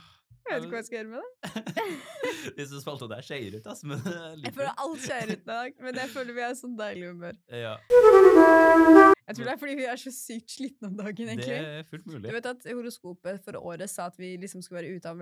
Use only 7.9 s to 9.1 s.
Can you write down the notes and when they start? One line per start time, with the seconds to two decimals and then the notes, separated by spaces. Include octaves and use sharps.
7.91 B4
8.02 A4
8.12 G4
8.23 F#4
8.34 E4
8.94 G4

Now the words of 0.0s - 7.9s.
Jeg vet ikke hva jeg skal gjøre med det. Disse spaltene der skeier ut, ass. Men jeg Jeg føler alt skeier ut i dag, men jeg føler vi er i sånn deilig humør. Ja,